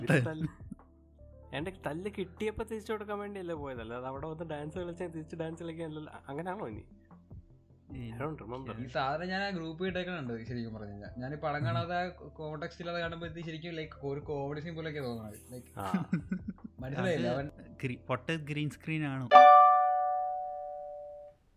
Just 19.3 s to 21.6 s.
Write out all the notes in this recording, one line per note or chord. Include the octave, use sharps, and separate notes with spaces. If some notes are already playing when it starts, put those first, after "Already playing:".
D5 F#5 D6